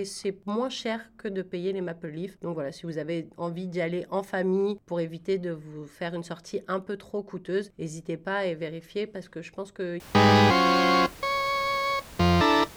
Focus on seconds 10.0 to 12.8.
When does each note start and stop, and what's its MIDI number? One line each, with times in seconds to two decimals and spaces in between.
10.15 10.50 44
10.15 10.50 55
10.15 10.50 56
10.15 10.50 63
10.15 10.50 71
10.50 11.06 54
10.50 11.06 61
10.50 11.06 65
10.50 11.06 72
11.23 11.99 73
12.19 12.41 41
12.19 12.41 53
12.41 12.64 62
12.41 12.64 64
12.41 12.64 69
12.41 12.64 82